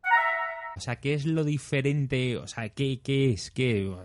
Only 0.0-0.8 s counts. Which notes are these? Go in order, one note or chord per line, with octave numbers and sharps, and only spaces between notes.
F#5
A#5
E5